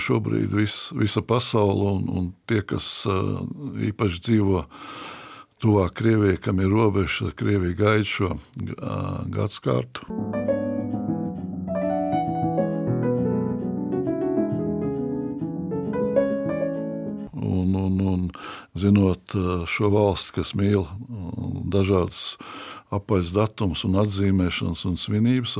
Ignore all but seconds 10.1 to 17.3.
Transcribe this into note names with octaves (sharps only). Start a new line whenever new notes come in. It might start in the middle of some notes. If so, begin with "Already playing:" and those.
Already playing: F#3 A3
G#2
B3 D5
D4 C#5
B3
G#2
G#2
E3
F#2
F#2
F#2
F#2 E5
D5
D4 E5
F#5
D4
E3 F#5
E3
F#5
E3
G#3 C#5
C#4
B2
B3 B4
F#2
A4
G#3
B3
F#3
D4
C#3 F#4
C#3 E4
D4 F#4
G#3 E4
E2
G#4
G#3
C#3 G#4
B3
D4
C#3
E3
F#2
C#3 A4
G#3
B4
G#3
C#4 C#5
G#3
E3 D5
C#4 C#5
A3
C#4
G#3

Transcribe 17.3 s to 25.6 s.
Un, un, un zinot šo valsti, kas mīl dažādas apaļas datumus un atzīmēšanas un svinības,